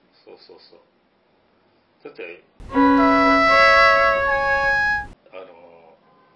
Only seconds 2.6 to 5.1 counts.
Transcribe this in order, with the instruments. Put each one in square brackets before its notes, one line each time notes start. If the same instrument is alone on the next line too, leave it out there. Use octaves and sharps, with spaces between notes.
[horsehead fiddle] C#4 B4
[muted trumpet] E5
[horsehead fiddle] C#5
[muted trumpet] G#5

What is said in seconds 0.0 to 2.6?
そうそうそう。だって